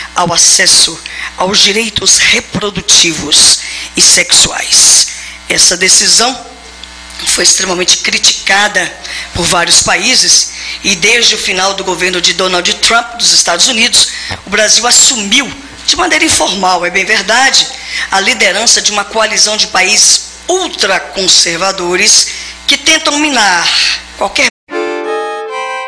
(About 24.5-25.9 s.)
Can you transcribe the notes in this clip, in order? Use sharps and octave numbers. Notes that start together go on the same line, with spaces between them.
D4 F4 G4 A4
A4 D#5 G#5
C5 G5 B5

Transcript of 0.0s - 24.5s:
ao acesso aos direitos reprodutivos e sexuais. Essa decisão foi extremamente criticada por vários países e desde o final do governo de Donald Trump dos Estados Unidos, o Brasil assumiu de maneira informal, é bem verdade, a liderança de uma coalizão de países ultraconservadores que tentam minar qualquer